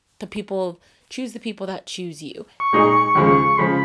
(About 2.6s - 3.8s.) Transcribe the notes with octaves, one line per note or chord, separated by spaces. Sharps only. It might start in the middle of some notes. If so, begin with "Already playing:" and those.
Already playing: C#6
A#2 G#3 D#4 G#4
D#2 C#3 F3 G#3
C#3 F3 G#3 B5